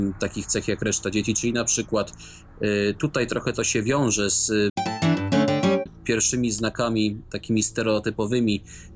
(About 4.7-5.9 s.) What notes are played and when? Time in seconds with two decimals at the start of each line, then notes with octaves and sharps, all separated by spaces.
4.77 G5
4.86 A2 A5
5.02 E3 B3 D4
5.17 G2
5.32 D3 A3 C#4
5.48 D3 G5
5.63 G3 C#4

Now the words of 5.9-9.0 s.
pierwszymi znakami takimi stereotypowymi,